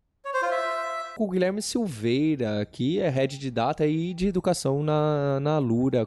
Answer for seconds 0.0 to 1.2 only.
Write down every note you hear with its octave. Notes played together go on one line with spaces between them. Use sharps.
C#5
C5
F4
E5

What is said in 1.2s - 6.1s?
com o Guilherme Silveira, que é head de data e de educação na, na Lura.